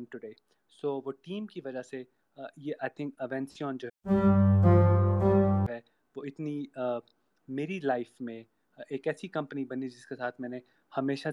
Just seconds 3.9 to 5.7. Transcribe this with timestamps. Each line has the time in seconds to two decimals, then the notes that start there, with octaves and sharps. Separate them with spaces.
4.07 G2 G3
4.63 F3
5.21 G3